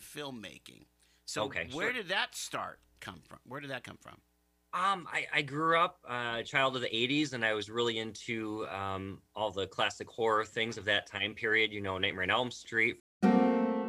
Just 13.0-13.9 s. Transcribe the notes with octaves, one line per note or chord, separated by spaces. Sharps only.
A3 A#3 C4 F#4